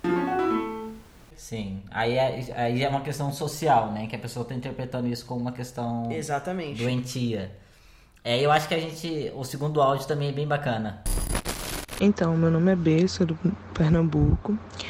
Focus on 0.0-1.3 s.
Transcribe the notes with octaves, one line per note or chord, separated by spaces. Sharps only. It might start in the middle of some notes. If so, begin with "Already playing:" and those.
F3
C#4
F#4
E4
A3